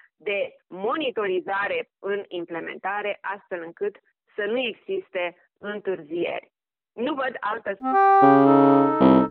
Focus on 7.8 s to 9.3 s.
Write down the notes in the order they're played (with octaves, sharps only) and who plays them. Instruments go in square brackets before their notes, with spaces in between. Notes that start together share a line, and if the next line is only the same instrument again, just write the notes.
[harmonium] C4
G4 G5
[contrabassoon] C#3
[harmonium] D#4 A4
[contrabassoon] C2